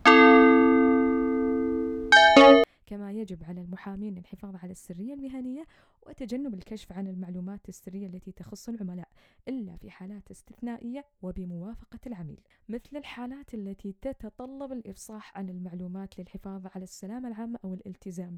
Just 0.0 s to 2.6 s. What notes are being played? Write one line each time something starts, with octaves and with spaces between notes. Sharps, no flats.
C4 E4 A4
E5 G#5 G6
C#4 A#4 E5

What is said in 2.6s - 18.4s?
كما يجب على المحامين الحفاظ على السرية المهنية وتجنب الكشف عن المعلومات السرية التي تخص العملاء إلا في حالات استثنائية وبموافقة العميل. مثل الحالات التي تتطلب الإفصاح عن المعلومات للحفاظ على السلامة العامة أو الالتزام